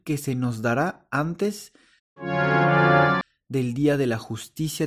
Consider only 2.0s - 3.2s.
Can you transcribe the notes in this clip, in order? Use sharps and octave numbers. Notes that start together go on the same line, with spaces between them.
F2 D3 F#3 C#4 F4 C#5
D5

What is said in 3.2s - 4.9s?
del día de la justicia